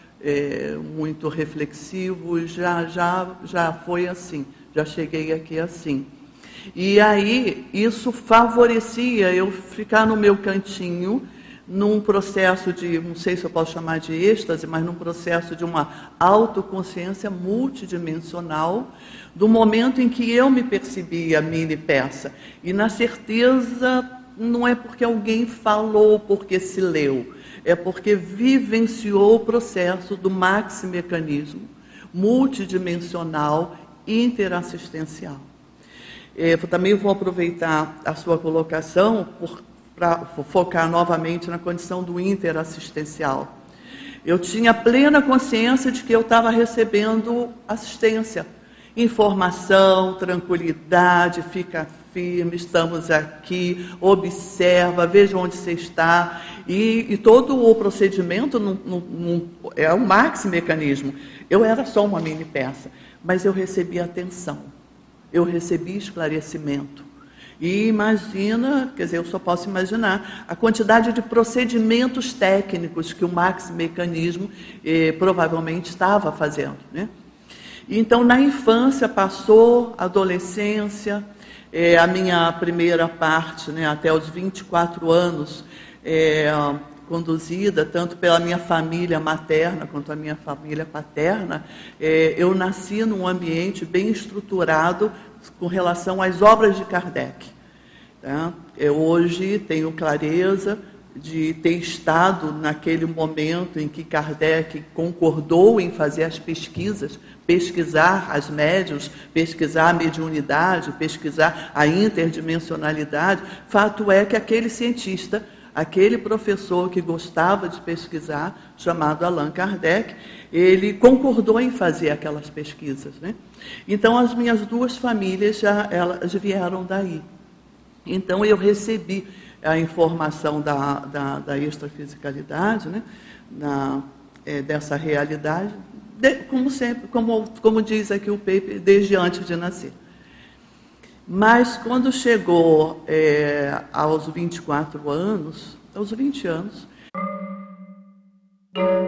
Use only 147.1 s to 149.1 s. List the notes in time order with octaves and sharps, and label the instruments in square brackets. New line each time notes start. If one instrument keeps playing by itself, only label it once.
[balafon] F#3 G3
[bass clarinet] F#3 [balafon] G3 F4 G#4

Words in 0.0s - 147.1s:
é, muito reflexivo, já, já, já foi assim, já cheguei aqui assim. E aí isso favorecia eu ficar no meu cantinho, num processo de, não sei se eu posso chamar de êxtase, mas num processo de uma autoconsciência multidimensional, do momento em que eu me percebi a mini peça. E na certeza, não é porque alguém falou, porque se leu, é porque vivenciou o processo do maximecanismo multidimensional interassistencial. É, eu também vou aproveitar a sua colocação para focar novamente na condição do interassistencial. Eu tinha plena consciência de que eu estava recebendo assistência informação, tranquilidade, fica firme, estamos aqui, observa, veja onde você está. E, e todo o procedimento é um maxi mecanismo. Eu era só uma mini peça, mas eu recebi atenção, eu recebi esclarecimento. E imagina, quer dizer, eu só posso imaginar a quantidade de procedimentos técnicos que o maxi mecanismo eh, provavelmente estava fazendo. Né? Então, na infância, passou, adolescência, é, a minha primeira parte, né, até os 24 anos, é, conduzida tanto pela minha família materna quanto a minha família paterna, é, eu nasci num ambiente bem estruturado com relação às obras de Kardec. Tá? Eu hoje tenho clareza de ter estado naquele momento em que Kardec concordou em fazer as pesquisas, pesquisar as médios, pesquisar a mediunidade, pesquisar a interdimensionalidade. Fato é que aquele cientista, aquele professor que gostava de pesquisar, chamado Allan Kardec, ele concordou em fazer aquelas pesquisas. Né? Então, as minhas duas famílias já elas vieram daí. Então, eu recebi a informação da, da, da extrafisicalidade, né? Na, é, dessa realidade, de, como sempre, como, como diz aqui o Pepe, desde antes de nascer. Mas quando chegou é, aos 24 anos, aos 20 anos,